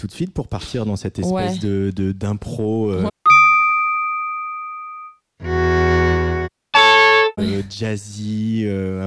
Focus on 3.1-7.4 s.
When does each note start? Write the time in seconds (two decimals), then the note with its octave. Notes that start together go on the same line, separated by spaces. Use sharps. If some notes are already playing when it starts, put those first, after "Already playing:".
3.26 D#6 D7
5.43 E2 F#4
6.75 A4 C#5 A5